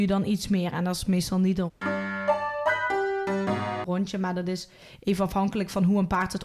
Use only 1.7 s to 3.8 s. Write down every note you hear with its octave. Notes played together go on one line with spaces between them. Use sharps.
G2 D4
D5 A5
D#5 B5 F#6 G6 B6
G4
G3
G#2 B2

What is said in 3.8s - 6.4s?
rondje, maar dat is even afhankelijk van hoe een paard het